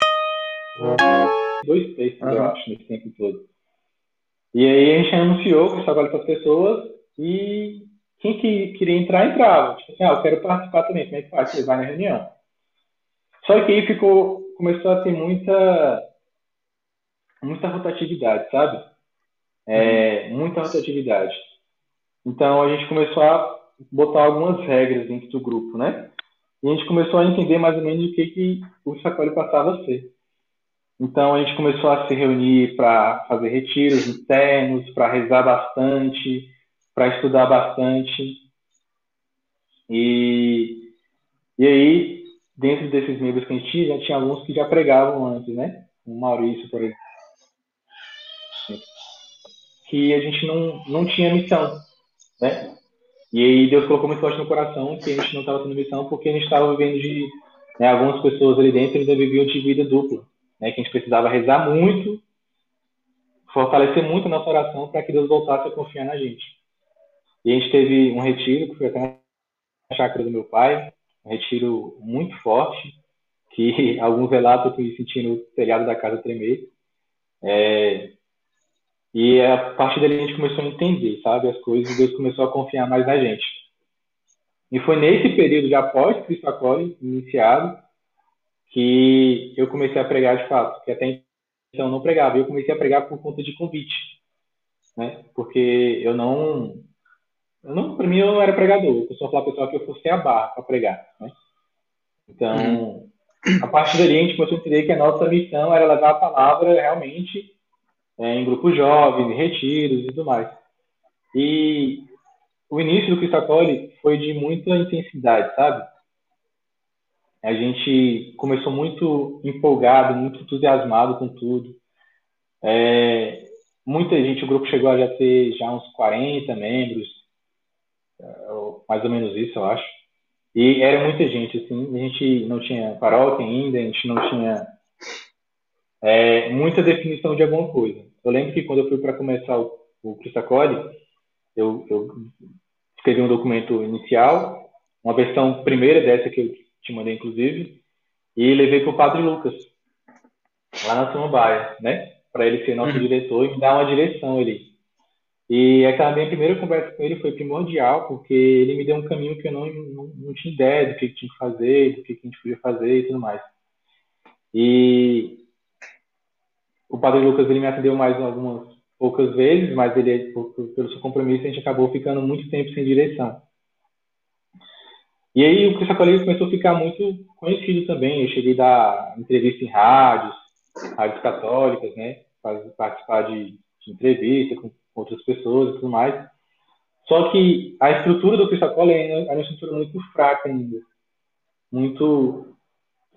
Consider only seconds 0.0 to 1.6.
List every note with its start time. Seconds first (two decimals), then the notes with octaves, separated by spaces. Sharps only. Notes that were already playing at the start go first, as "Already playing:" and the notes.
0.02 D#5
0.78 B2 D#3
0.99 G2 C#4 F4 C#5 G#5
1.23 A4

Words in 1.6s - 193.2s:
dois textos, uhum. eu acho, nesse tempo todo. E aí a gente anunciou que trabalho para as pessoas e quem que queria entrar, entrava. Tipo assim, ah, eu quero participar também, como é que faz? Você vai na reunião. Só que aí ficou, começou a ter muita, muita rotatividade, sabe? É, uhum. Muita rotatividade. Então a gente começou a botar algumas regras dentro do grupo, né? E a gente começou a entender mais ou menos o que, que o sacolho passava a ser. Então a gente começou a se reunir para fazer retiros internos, para rezar bastante, para estudar bastante. E, e aí, dentro desses membros que a gente tinha, já tinha alguns que já pregavam antes, né? O Maurício, por exemplo. Que a gente não, não tinha missão, né? E aí Deus colocou muito forte no coração que a gente não estava tendo missão porque a gente estava vivendo de... Né, algumas pessoas ali dentro ainda viviam de vida dupla né, que a gente precisava rezar muito, fortalecer muito a nossa oração para que Deus voltasse a confiar na gente. E a gente teve um retiro, que foi até na chácara do meu pai, um retiro muito forte, que alguns relatos eu fui sentindo o telhado da casa tremer. É, E a partir dali a gente começou a entender, sabe, as coisas, e Deus começou a confiar mais na gente. E foi nesse período de após Cristo Acolhe, iniciado, que eu comecei a pregar de fato, que até então eu não pregava. Eu comecei a pregar por conta de convite, né? Porque eu não, eu não, para mim eu não era pregador. Eu só falava pessoal que eu fosse a barra para pregar, né? Então, a partir dali a gente começou a entender que a nossa missão era levar a palavra realmente é, em grupos jovens, em retiros e tudo mais. E o início do Cristo Acolhe foi de muita intensidade, sabe? A gente começou muito empolgado, muito entusiasmado com tudo. É, muita gente, o grupo chegou a já ter já uns 40 membros, é, mais ou menos isso, eu acho. E era muita gente, assim, a gente não tinha paróquia ainda, a gente não tinha é, muita definição de alguma coisa. Eu lembro que quando eu fui para começar o, o eu, eu escrevi um documento inicial, uma versão primeira dessa que eu te mandei, inclusive, e levei para o Padre Lucas, lá na Samambaia, né? Para ele ser nosso uhum. diretor e me dar uma direção ali. E aquela minha primeira conversa com ele foi primordial, porque ele me deu um caminho que eu não, não, não tinha ideia do que, tinha que fazer, do que, que a gente podia fazer e tudo mais. E o Padre Lucas ele me atendeu mais algumas poucas vezes, mas ele, pelo seu compromisso, a gente acabou ficando muito tempo sem direção. E aí o Cristo Acolhido começou a ficar muito conhecido também. Eu cheguei a dar entrevista em rádios, rádios católicas, né? Participar de, de entrevista com outras pessoas e tudo mais. Só que a estrutura do Cristo Acolhido é uma estrutura muito fraca ainda. Muito,